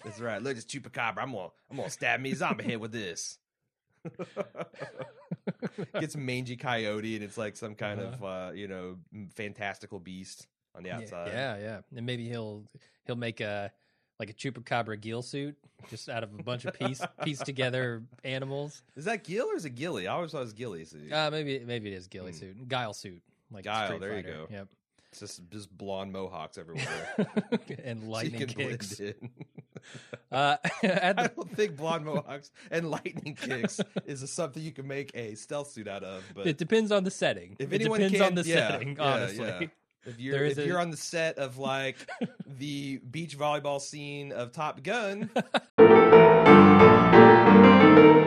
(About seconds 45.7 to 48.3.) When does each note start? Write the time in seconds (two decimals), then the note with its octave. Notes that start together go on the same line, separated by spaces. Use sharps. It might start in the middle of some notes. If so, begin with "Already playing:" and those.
45.78 A2 F3 A3 A#4
45.90 G4
45.95 A4
46.12 A1 A#4
46.46 G2 D3 F3 A4
46.79 A#1 A4
47.12 A#2 A3 G4
47.46 G2 A#3
47.63 C4
47.80 D#3 A3 A4
47.97 A#4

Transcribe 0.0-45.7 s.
That's right. Look, it's chupacabra. I'm gonna I'm gonna stab me a zombie head with this. Gets mangy coyote, and it's like some kind of uh, you know fantastical beast on the outside. Yeah, yeah, and maybe he'll he'll make a like a chupacabra gill suit just out of a bunch of piece piece together animals. Is that gill or is it Gilly? I always thought it was Gilly. suit. Uh, maybe maybe it is ghillie suit, guile suit, like Hmm. Guile, Street there you Fighter. go. Yep, It's just just blonde mohawks everywhere. and you lightning can blend kicks. in. Uh, at I the, don't think blonde mohawks and lightning kicks is something you can make a stealth suit out of. But it depends on the setting. if it anyone depends can, on the yeah, setting, yeah, honestly. yeah. If you're if a- you're on the set of like the beach volleyball scene of Top Gun,